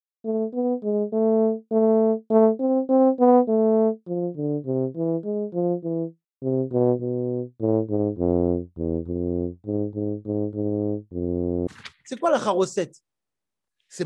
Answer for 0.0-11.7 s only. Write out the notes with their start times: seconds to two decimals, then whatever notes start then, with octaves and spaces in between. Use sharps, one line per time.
0.25 A3
0.53 B3
0.83 G#3
1.12 A3
1.72 A3
2.30 A3
2.59 C4
2.89 C4
3.19 B3
3.48 A3
4.07 F3
4.36 D3
4.66 C3
4.96 E3
5.24 G#3
5.54 F3
5.84 E3
6.42 C3
6.72 B2
7.00 B2
7.60 A2
7.89 G#2
8.18 F2
8.78 E2
9.07 F2
9.66 G#2
9.95 G#2
10.25 G#2
10.54 G#2
11.13 F2